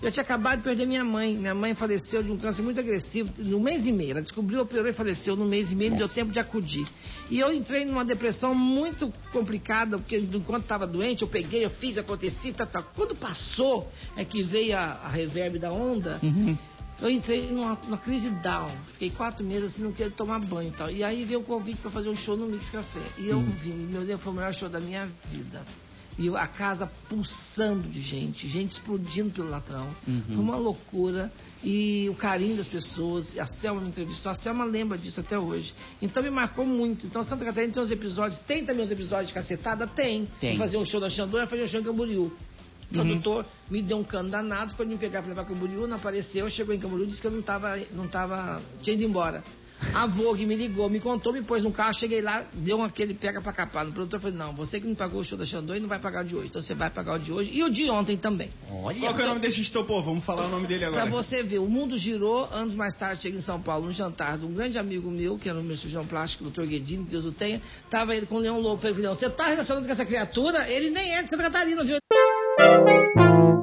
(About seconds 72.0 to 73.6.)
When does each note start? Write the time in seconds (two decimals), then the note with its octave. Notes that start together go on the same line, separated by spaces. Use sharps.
72.11 A4 C5
72.57 E3 G3 C5 D5 E5 F5
72.86 G#4 C#7
73.16 A2 E3 F4